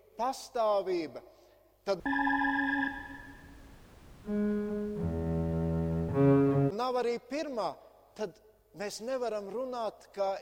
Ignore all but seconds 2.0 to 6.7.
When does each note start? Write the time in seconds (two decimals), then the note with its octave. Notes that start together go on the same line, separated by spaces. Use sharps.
2.05 C#4 G#5 A5 B5 G#6 A6
4.26 G#3
4.97 E2
6.12 C#3